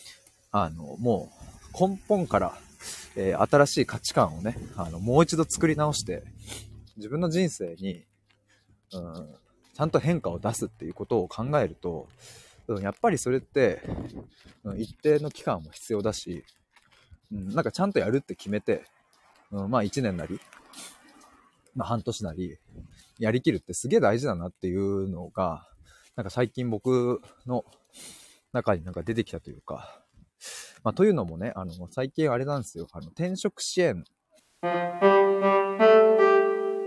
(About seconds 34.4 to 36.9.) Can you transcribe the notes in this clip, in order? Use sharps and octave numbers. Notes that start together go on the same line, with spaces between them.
F3
G3
G3
A3
G4